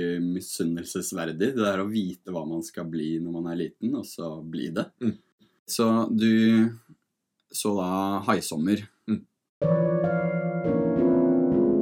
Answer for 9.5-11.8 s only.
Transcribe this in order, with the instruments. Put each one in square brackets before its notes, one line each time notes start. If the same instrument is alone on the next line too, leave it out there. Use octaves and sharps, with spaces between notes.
[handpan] E3 F3 B4 C#5 D5
F5
A#3 C#4 D4 E4 A#4 C#5
C4 F4 B4 E5
G#3 A3 F4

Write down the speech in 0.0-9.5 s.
misunnelsesverdig, det der å vite hva man skal bli når man er liten, og så bli det. Mm. Så du så da Haisommer. Mm.